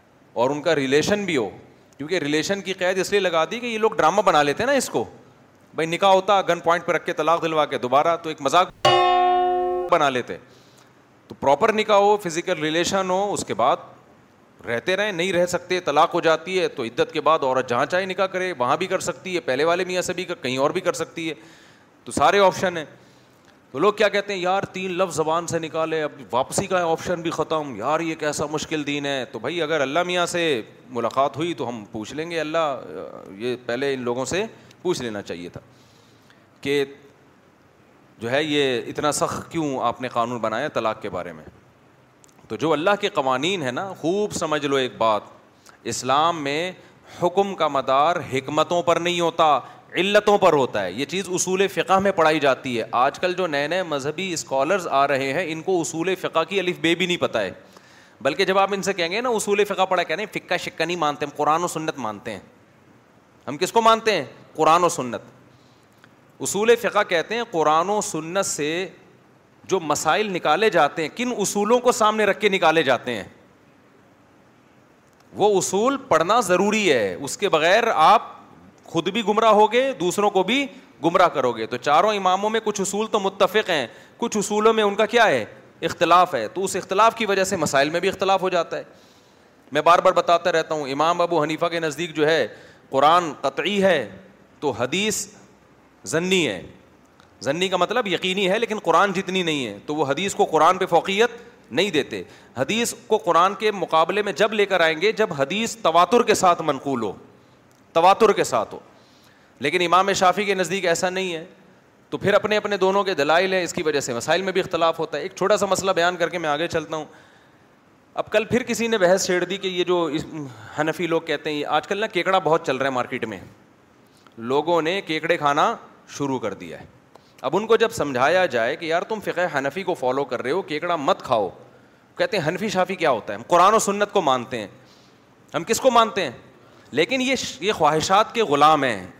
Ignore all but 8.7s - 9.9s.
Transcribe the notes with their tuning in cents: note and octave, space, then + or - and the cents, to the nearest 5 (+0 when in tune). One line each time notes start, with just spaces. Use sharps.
C4 +0 F#4 -40